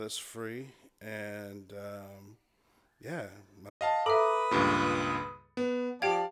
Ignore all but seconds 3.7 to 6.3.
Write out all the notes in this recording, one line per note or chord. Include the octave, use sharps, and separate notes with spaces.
D#5 F5 A5
A4 B4 E5 A#5 B5 D6 D#6
C#2 G2 A#2
B3
F3 G4 D5 F5 G5 A5 G#6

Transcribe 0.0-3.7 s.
that it's free. And um, yeah, my